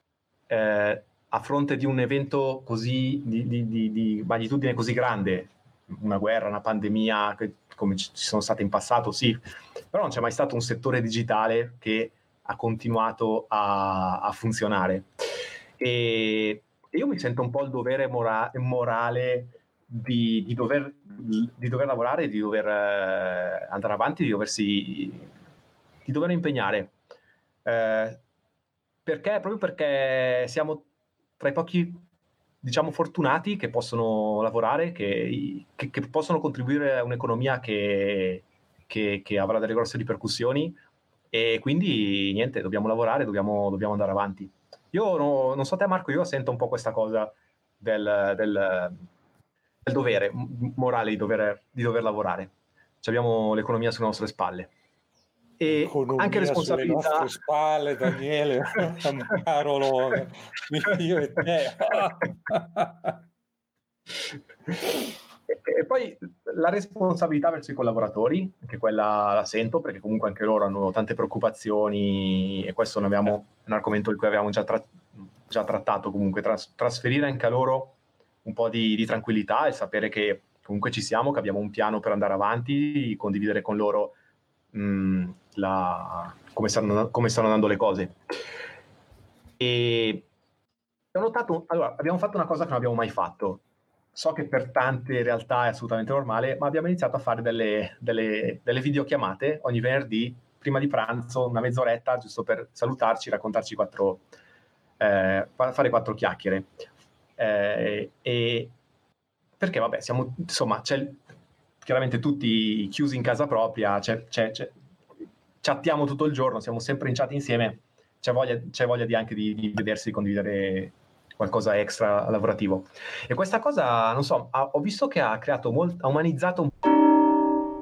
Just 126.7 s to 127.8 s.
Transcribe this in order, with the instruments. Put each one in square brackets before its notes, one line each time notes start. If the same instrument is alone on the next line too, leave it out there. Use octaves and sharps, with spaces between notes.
[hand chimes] C#4 D#4 G4 D5 A#5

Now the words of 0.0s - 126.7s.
eh, a fronte di un evento così di, di, di, di, magnitudine così grande, una guerra, una pandemia, come ci sono state in passato, sì, però non c'è mai stato un settore digitale che ha continuato a, a funzionare. E io mi sento un po' il dovere mora- morale di, di, dover, di, dover, lavorare, di dover eh, andare avanti, di doversi di dover impegnare. Eh, perché? Proprio perché siamo tra i pochi, diciamo, fortunati che possono lavorare, che, che, che possono contribuire a un'economia che, che, avrà delle grosse ripercussioni e quindi niente, dobbiamo lavorare, dobbiamo, dobbiamo andare avanti. Io no, non so te Marco, io sento un po' questa cosa del, del, del dovere morale di dover, di dover lavorare. Ci abbiamo l'economia sulle nostre spalle e Economia anche responsabilità. sulle nostre spalle Daniele Carolo io e te. E, poi la responsabilità verso i collaboratori che quella la sento perché comunque anche loro hanno tante preoccupazioni e questo è un argomento di cui avevamo già, tra, già trattato comunque tras, trasferire anche a loro un po' di, di tranquillità e sapere che comunque ci siamo che abbiamo un piano per andare avanti condividere con loro mh, la, come, stanno, come, stanno, andando le cose. E ho notato, allora, abbiamo fatto una cosa che non abbiamo mai fatto. So che per tante realtà è assolutamente normale, ma abbiamo iniziato a fare delle, delle, delle videochiamate ogni venerdì, prima di pranzo, una mezz'oretta, giusto per salutarci, raccontarci quattro, eh, fare quattro chiacchiere. Eh, e perché, vabbè, siamo, insomma, c'è, chiaramente tutti chiusi in casa propria, c'è, c'è, c'è, chattiamo tutto il giorno, siamo sempre in chat insieme, c'è voglia, c'è voglia di anche di, di, vedersi, di condividere qualcosa extra lavorativo. E questa cosa, non so, ha, ho visto che ha creato molt, ha umanizzato un